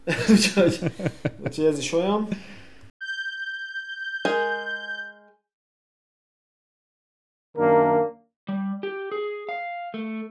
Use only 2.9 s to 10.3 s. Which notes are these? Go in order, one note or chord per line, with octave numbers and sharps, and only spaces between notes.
G6
G#3 G#4 A#4
F#2 D#3 A#3 D4 A#4
G3
G4
G#4
F5
A3